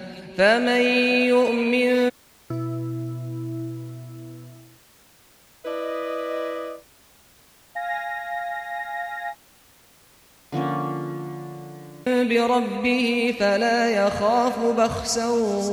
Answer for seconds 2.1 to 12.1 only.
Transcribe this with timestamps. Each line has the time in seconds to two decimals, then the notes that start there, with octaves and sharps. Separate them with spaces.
2.50 B2 E4
5.65 E4 B4 D5 D#5
7.75 F5 G#5 A#6
10.52 D3 F3 A#3 C#4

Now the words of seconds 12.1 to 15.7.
بربه فلا يخاف بخسا